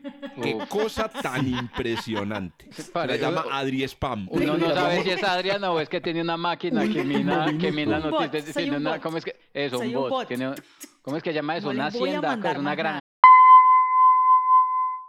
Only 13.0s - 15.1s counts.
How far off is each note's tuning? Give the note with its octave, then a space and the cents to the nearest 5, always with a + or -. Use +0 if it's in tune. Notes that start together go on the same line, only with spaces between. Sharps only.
C6 -40